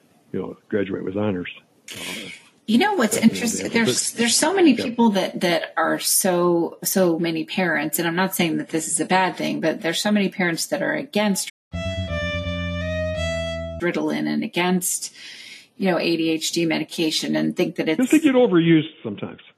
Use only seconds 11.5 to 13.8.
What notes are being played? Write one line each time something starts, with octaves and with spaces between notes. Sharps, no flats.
F2 E5
F#2
F#2
E2 D5
F2
F2
F2 D5
D#5
E2 E5